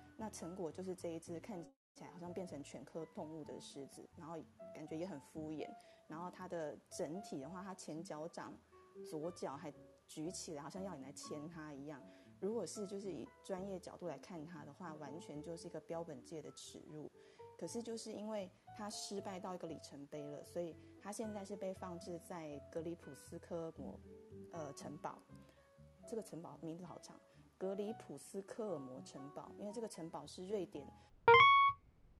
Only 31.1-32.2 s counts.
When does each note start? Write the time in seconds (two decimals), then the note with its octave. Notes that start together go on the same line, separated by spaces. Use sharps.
31.28 A#4
31.34 C6
31.40 C#6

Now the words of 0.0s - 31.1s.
那成果就是这一只看起来好像变成全科动物的狮子，然后感觉也很敷衍。然后它的整体的话，它前脚掌。左脚还举起来，好像要你来牵它一样。如果是就是以专业角度来看它的话，完全就是一个标本界的耻辱。可是就是因为它失败到一个里程碑了，所以它现在是被放置在格里普斯科摩呃城堡。这个城堡名字好长，格里普斯科尔摩城堡，因为这个城堡是瑞典